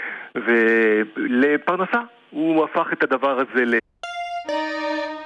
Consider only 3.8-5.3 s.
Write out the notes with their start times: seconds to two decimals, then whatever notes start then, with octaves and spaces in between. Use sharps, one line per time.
4.03 F5
4.49 D#4 D5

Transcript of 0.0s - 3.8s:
ולפרנסה. הוא הפך את הדבר הזה